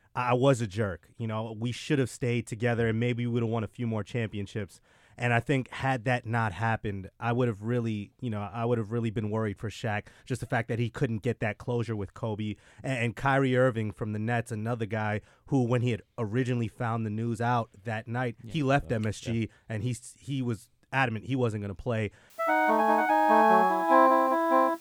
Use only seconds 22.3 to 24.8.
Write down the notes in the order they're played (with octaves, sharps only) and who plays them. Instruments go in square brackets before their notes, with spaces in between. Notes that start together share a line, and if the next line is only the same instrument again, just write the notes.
[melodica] E5
D#4 F#5
A3
G#5
D#4
F#5
D#4 G#5
A3
F#3
E4
C4
E4
E4
C4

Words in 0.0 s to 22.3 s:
I, I was a jerk. You know, we should have stayed together, and maybe we would have won a few more championships." And I think had that not happened, I would have really, you know, I would have really been worried for Shaq. Just the fact that he couldn't get that closure with Kobe and, and Kyrie Irving from the Nets, another guy who, when he had originally found the news out that night, he left MSG and he he was adamant he wasn't going to play.